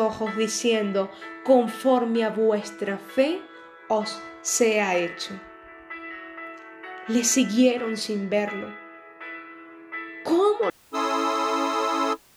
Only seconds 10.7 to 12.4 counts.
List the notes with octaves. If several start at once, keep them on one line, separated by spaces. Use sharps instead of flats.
C#4 E4 A4 C6 D#6 E6